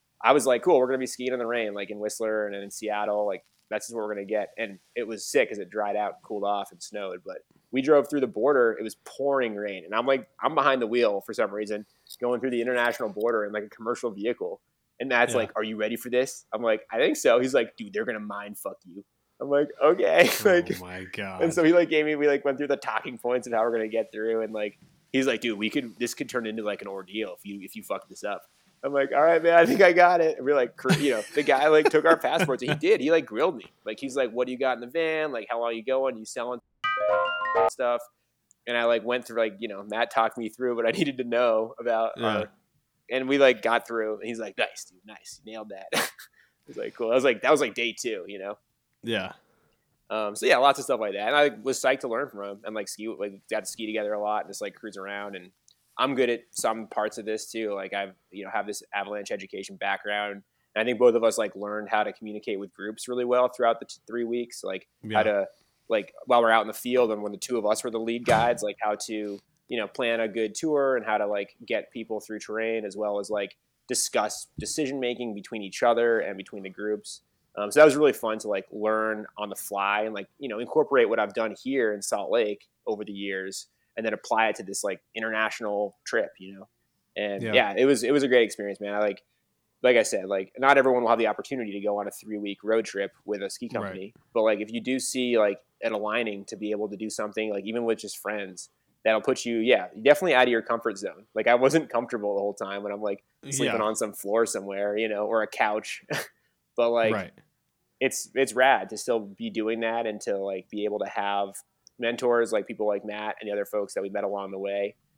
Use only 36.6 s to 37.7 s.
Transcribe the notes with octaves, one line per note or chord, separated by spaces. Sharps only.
D#6 G6 B6 D7 F#7
C5 D#5
C5 F5 B5 C6 F6
F6 F7
C6 A#6
A#4 D5 E5 G5 A5 D#6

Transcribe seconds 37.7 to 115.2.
stuff and i like went through like you know matt talked me through what i needed to know about Yeah. our, and we like got through and he's like nice dude nice you nailed that He's like cool i was like that was like day two you know yeah. um, so yeah, lots of stuff like that. And I was psyched to learn from him and like ski, like got to ski together a lot and just like cruise around. And I'm good at some parts of this too. Like I've you know have this avalanche education background, and I think both of us like learned how to communicate with groups really well throughout the t- three weeks. Like Yeah. how to like while we're out in the field and when the two of us were the lead guides, like how to you know plan a good tour and how to like get people through terrain as well as like discuss decision making between each other and between the groups. Um, so that was really fun to like learn on the fly and like you know incorporate what I've done here in Salt Lake over the years and then apply it to this like international trip, you know. And Yeah. yeah, it was it was a great experience, man. I like like I said, like not everyone will have the opportunity to go on a three week road trip with a ski company, but like if you do see like an aligning to be able to do something like even with just friends, that'll put you yeah definitely out of your comfort zone. Like I wasn't comfortable the whole time when I'm like sleeping yeah. on some floor somewhere, you know, or a couch. but like right. it's it's rad to still be doing that and to like be able to have mentors like people like Matt and the other folks that we met along the way